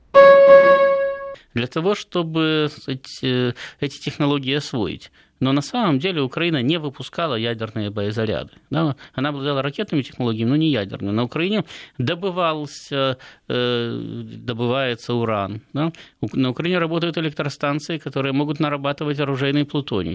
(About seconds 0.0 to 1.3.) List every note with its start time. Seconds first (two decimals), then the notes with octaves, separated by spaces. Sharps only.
0.15 C#5
0.48 C#5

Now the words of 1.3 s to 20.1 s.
для того, чтобы сказать, э, эти технологии освоить. Но на самом деле Украина не выпускала ядерные боезаряды. Да? Она обладала ракетными технологиями, но не ядерными. На Украине добывался, э, добывается уран. Да? На Украине работают электростанции, которые могут нарабатывать оружейный плутоний.